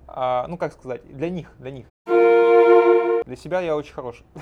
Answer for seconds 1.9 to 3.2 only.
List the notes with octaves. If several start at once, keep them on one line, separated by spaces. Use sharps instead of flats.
F4 A#4